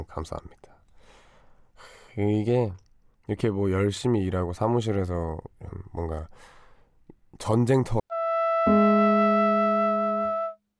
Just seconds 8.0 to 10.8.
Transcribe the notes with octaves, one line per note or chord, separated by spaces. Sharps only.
E5
G#3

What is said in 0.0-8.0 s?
감사합니다. 이게 이렇게 뭐 열심히 일하고 사무실에서 뭔가 전쟁터